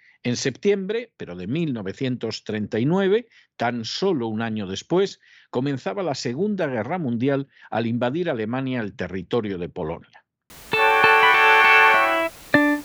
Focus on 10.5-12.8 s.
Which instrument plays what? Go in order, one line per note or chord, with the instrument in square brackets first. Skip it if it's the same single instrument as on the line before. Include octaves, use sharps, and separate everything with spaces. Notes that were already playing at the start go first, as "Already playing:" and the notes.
[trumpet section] D4 F#4 C#5 G5 [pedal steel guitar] A4 A5
[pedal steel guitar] A4 A5
B5
A4 A5
A4 A5
E4 E5
D4 D5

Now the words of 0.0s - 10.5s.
En septiembre, pero de 1939, tan solo un año después, comenzaba la Segunda Guerra Mundial al invadir Alemania el territorio de Polonia.